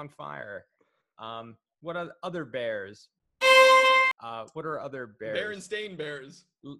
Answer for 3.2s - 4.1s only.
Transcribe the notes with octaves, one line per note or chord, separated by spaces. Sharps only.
C5 C6